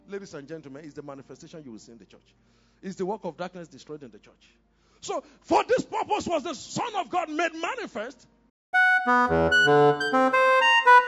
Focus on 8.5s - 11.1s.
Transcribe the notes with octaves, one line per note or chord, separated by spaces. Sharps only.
F#5
B3
E2
F#6
D3
G6
C4
C5
A#5
B4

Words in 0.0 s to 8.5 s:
ladies and gentlemen, is the manifestation you will see in the church. Is the work of darkness destroyed in the church. So for this purpose was the Son of God made manifest